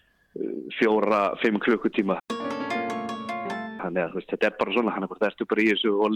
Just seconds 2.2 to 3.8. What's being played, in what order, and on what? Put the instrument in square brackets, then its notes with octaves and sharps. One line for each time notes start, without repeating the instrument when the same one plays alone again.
[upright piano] A#3 [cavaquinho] C#5
[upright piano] D4
C#4
[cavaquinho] A4
[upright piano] C#4
[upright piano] A#3 [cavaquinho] F4
[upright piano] A3 [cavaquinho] C#5
[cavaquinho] C#5
F4
[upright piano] G3
[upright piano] A3 [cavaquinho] A5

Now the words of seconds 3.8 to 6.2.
Þannig að veist, þetta er bara svona, hann er bara þerstu bara í þessu og